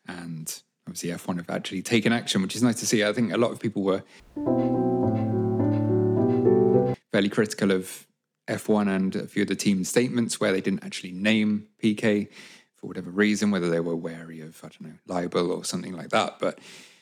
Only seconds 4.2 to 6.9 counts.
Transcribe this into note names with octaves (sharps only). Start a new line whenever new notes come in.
D4
B2 C4 E4
F#3 C4
A2
F#3
A2 D4
F#3
B2 E4 G4
G3 F#4 A4
C3 G4 B4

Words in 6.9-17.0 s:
fairly critical of F1 and a few of the team's statements where they didn't actually name Piquet for whatever reason, whether they were wary of, I don't know, libel or something like that. But